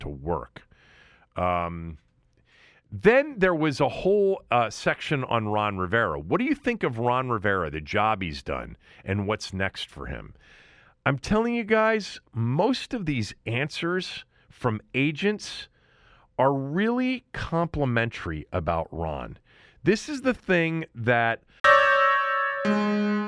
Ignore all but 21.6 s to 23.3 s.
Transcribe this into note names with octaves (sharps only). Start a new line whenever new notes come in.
C#5 D5 E6 G6 G#6 A#6
G#3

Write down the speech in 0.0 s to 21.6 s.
to work. Um, then there was a whole uh, section on Ron Rivera. What do you think of Ron Rivera, the job he's done, and what's next for him? I'm telling you guys, most of these answers from agents are really complimentary about Ron. This is the thing that